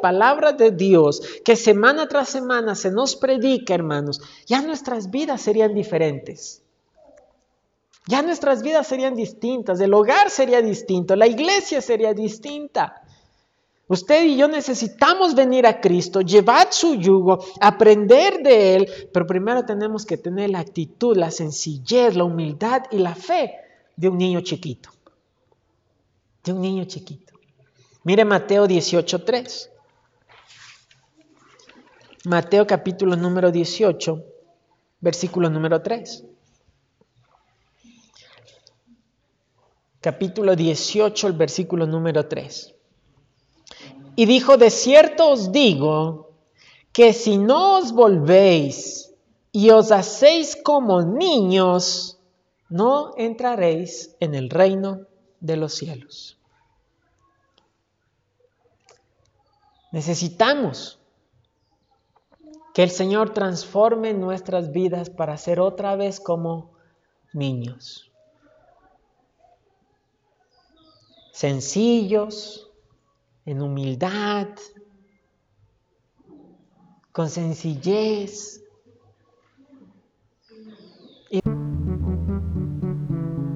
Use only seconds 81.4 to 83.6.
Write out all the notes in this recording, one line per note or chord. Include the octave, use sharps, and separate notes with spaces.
D3 A3
E2
F#3
E2
F#3
G2 G3
D3 F#3
D3 F#3
C#3 E3
C#3